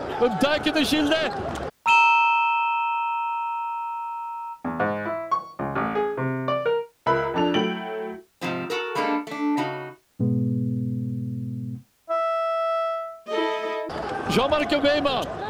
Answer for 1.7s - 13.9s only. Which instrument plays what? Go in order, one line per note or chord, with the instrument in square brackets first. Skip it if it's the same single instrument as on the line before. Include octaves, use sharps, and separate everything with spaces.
[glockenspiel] A#5 E6 D#7 E7 G7
[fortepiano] E2
G#2
E4
C#6
C#2
A1
G#4
C3
D5
A#4
[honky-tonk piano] C#2 A#4 B4 E5 B5 F#6
F2 F3 D4 A4 F7
F#3 A3 E4 G5 D7 F#7
[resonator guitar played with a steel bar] G#2 C3 F3 C4
F#4 A4 A#4
G3 G#3 A#3 D4 A4
A3 D4
C#3 D#4 F#4
[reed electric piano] G#2 B2 G#3 B3
[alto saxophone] E5
[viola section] E4 A4 D#5